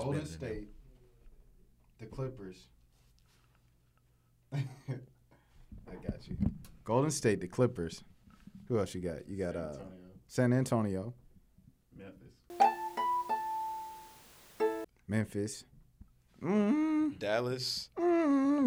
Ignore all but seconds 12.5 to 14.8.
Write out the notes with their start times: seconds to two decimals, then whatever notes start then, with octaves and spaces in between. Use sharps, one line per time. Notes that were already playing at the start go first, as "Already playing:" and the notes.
Already playing: F4
12.60 G5
12.64 A5
12.97 B5
13.29 A5
14.60 E4 A4